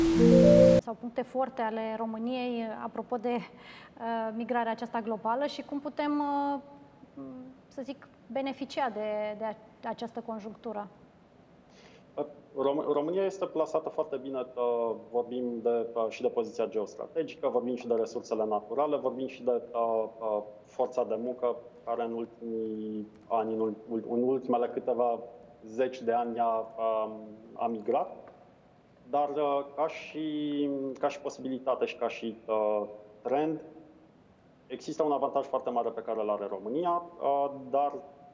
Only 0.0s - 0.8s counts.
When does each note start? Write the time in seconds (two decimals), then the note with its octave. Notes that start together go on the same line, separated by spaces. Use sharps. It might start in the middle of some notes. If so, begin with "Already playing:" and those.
Already playing: E4
0.15 F3 A#3 A#4
0.31 C5
0.43 A#2 D5
0.58 C5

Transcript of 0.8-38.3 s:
sau puncte forte ale României, apropo de uh, migrarea aceasta globală și cum putem, uh, să zic, beneficia de, de această conjunctură? Rom- România este plasată foarte bine, uh, vorbim de, uh, și de poziția geostrategică, vorbim și de resursele naturale, vorbim și de uh, uh, forța de muncă care în ultimii ani, în, ul- în ultimele câteva zeci de ani a, a, a migrat, dar uh, ca și, ca și posibilitate și ca și uh, trend, există un avantaj foarte mare pe care îl are România, uh, dar